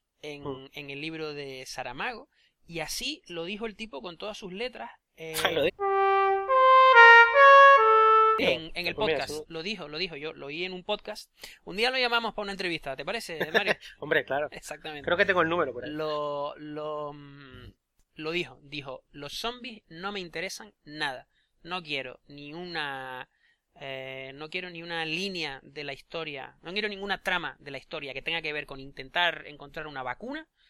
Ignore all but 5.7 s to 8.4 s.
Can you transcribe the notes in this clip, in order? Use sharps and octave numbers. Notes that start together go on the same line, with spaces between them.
G4
C5
A#4
C#5
A4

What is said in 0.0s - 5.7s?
en, hmm. en el libro de Saramago. Y así lo dijo el tipo con todas sus letras eh,